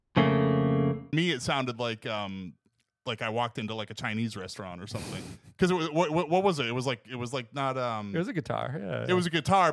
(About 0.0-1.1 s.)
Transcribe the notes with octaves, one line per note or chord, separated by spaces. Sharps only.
F2 C#3 A3 A#3